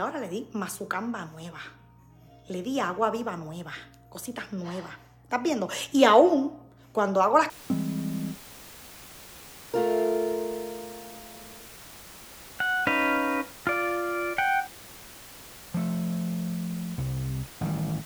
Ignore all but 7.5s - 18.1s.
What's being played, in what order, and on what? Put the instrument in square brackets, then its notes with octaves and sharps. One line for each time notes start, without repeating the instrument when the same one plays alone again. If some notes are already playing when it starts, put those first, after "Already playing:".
[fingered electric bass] E3 G3 G#3 C4
[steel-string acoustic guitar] A3 F4 A#4
[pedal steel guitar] F#5
C#4 D#4 B4 F5
F4 D5
F#5 G5
[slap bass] F3 A3
C2
A1 D#3 G3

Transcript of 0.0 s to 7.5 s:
ahora le di mazucamba nueva. Le di agua viva nueva. Cositas nuevas. ¿Estás viendo? Y aún cuando hago las